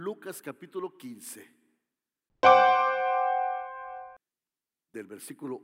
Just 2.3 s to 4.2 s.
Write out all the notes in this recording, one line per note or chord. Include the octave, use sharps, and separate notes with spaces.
C5 F#5 G5 D6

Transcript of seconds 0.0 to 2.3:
Lucas capítulo 15,